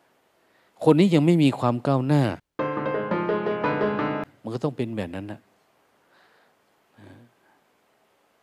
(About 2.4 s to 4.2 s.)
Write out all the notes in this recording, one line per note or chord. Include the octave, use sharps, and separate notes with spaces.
D3 C5
D3
C5
G#3
F3
G#3
G#3
D3 B4
G#3
D3